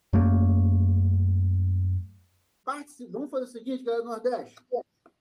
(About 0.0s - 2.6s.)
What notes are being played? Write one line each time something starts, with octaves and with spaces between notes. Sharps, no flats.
F#2 A3 A#3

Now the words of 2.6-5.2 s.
Participe. Vamos fazer o seguinte, galera do Nordeste.